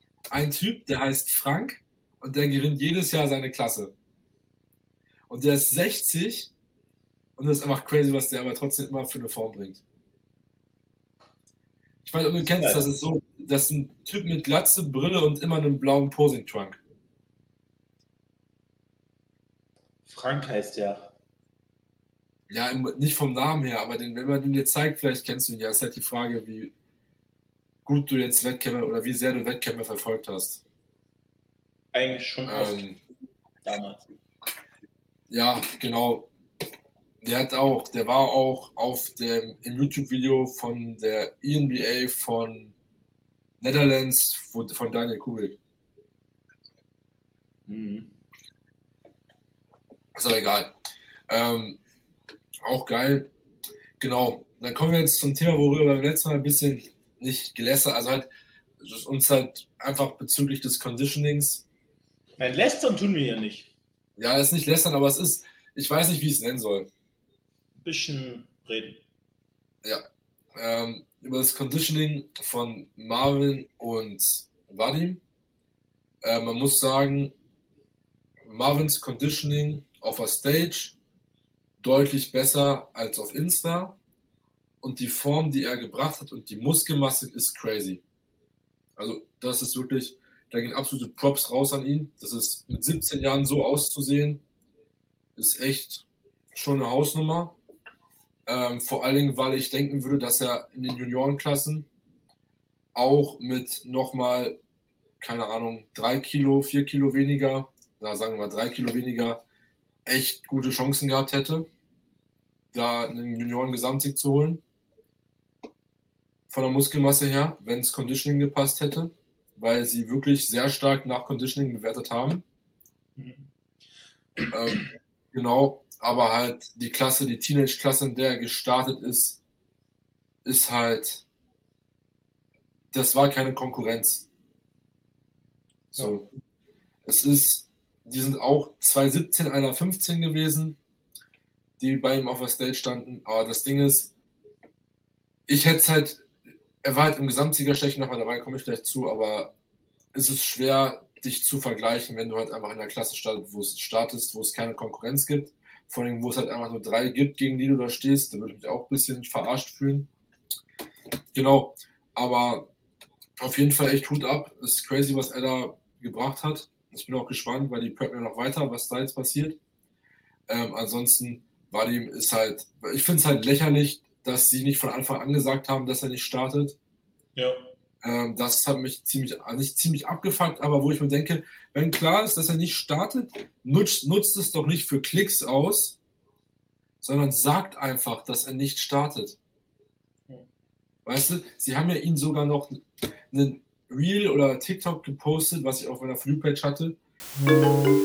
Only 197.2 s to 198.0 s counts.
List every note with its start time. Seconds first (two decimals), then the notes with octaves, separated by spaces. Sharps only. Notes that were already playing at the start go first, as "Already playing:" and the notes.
197.35 C#3
197.47 D#4 E4 A#4
197.62 A4 G#5
197.85 D4 G4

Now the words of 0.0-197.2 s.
ein Typ, der heißt Frank und der gewinnt jedes Jahr seine Klasse. Und der ist 60 und das ist einfach crazy, was der aber trotzdem immer für eine Form bringt. Ich weiß, ob du kennst, ja. das ist so, das ist ein Typ mit Glatze, Brille und immer einem blauen Posing-Trunk. Frank heißt der. Ja, nicht vom Namen her, aber den, wenn man den dir zeigt, vielleicht kennst du ihn ja. Ist halt die Frage, wie, gut du jetzt Wettkämpfe oder wie sehr du Wettkämpfe verfolgt hast. Eigentlich schon ähm, damals. Ja, genau. Der hat auch, der war auch auf dem im YouTube-Video von der ENBA von Netherlands von Daniel Kubik. Mhm. Ist aber egal. Ähm, auch geil. Genau. Dann kommen wir jetzt zum Thema, worüber wir beim letzten Mal ein bisschen nicht gelästert, also halt uns halt einfach bezüglich des Conditionings. Nein, lästern tun wir ja nicht. Ja, es ist nicht lästern, aber es ist, ich weiß nicht, wie ich es nennen soll. Bisschen reden. Ja. Ähm, über das Conditioning von Marvin und Vadim. Äh, man muss sagen, Marvins Conditioning auf der Stage deutlich besser als auf Insta und die Form, die er gebracht hat und die Muskelmasse ist crazy. Also das ist wirklich, da gehen absolute Props raus an ihn. Das ist mit 17 Jahren so auszusehen, ist echt schon eine Hausnummer. Ähm, vor allen Dingen, weil ich denken würde, dass er in den Juniorenklassen auch mit nochmal, keine Ahnung, drei Kilo, vier Kilo weniger, da sagen wir mal drei Kilo weniger, echt gute Chancen gehabt hätte, da einen Junioren-Gesamtsieg zu holen von der Muskelmasse her, wenn es Conditioning gepasst hätte, weil sie wirklich sehr stark nach Conditioning bewertet haben. Mhm. Ähm, genau, aber halt die Klasse, die Teenage-Klasse, in der er gestartet ist, ist halt, das war keine Konkurrenz. So, es ist, die sind auch 217, einer 15 gewesen, die bei ihm auf der Stage standen, aber das Ding ist, ich hätte es halt er war halt im Gesamtsieger schlecht nochmal dabei, komme ich gleich zu, aber es ist schwer, dich zu vergleichen, wenn du halt einfach in der Klasse startest, wo es startest, wo es keine Konkurrenz gibt. Vor allem, wo es halt einfach nur drei gibt, gegen die du da stehst, da würde ich mich auch ein bisschen verarscht fühlen. Genau, aber auf jeden Fall echt Hut ab. Es ist crazy, was er da gebracht hat. Ich bin auch gespannt, weil die preppen ja noch weiter, was da jetzt passiert. Ähm, ansonsten war dem ist halt, ich finde es halt lächerlich, dass sie nicht von Anfang an gesagt haben, dass er nicht startet. Ja. Ähm, das hat mich ziemlich, also nicht ziemlich abgefuckt, aber wo ich mir denke, wenn klar ist, dass er nicht startet, nutzt, nutzt es doch nicht für Klicks aus, sondern sagt einfach, dass er nicht startet. Weißt du, sie haben ja ihn sogar noch einen Reel oder TikTok gepostet, was ich auf meiner Flugpage hatte,